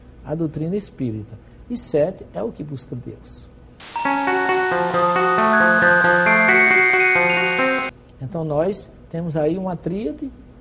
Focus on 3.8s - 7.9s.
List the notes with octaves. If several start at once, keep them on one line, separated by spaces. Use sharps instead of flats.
A#5
C#4 A5
F#4
F#4
F3
F3 D#6
F#4
D#6
A3
F#6 G#6
F3
F3 G6 A6
F3
A3 C7 D7
F#4 B6 C#7
F#4 C7 D7
F#4
C#7 D#7
F3
D#7 F7
F#4
C4